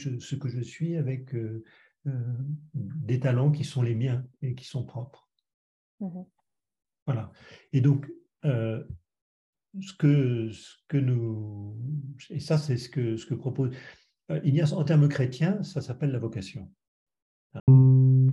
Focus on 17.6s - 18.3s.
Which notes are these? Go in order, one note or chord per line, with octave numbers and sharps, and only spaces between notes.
C3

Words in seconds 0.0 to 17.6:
ce que je suis, avec euh, euh, des talents qui sont les miens et qui sont propres. Mmh voilà. Et donc, ce, que, ce que nous. Et ça, c'est ce que, ce que propose. Euh, Ignace, en termes chrétiens, ça s'appelle la vocation.